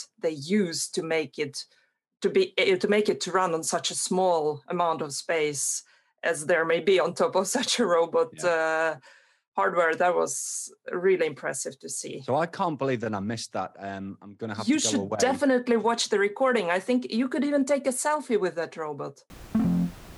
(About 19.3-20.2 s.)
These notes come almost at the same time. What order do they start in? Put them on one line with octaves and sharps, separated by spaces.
A3 C4 F3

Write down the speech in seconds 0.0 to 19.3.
they used to make it to be eh, to make it to run on such a small amount of space as there may be on top of such a robot yeah. uh, hardware that was really impressive to see. So i can't believe that i missed that. Um, i'm gonna have you to should away. definitely watch the recording. I think you could even take a selfie with that robot.